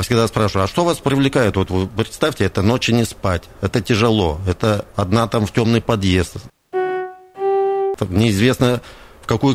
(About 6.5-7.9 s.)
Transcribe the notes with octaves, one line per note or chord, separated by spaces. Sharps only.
F#4
G4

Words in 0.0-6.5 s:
всегда спрашиваю, а что вас привлекает? Вот вы представьте, это ночи не спать, это тяжело, это одна там в темный подъезд,